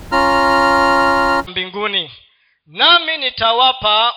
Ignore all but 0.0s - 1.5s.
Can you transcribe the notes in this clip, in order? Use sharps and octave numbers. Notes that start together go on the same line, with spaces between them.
C#4 F4 A#5 F6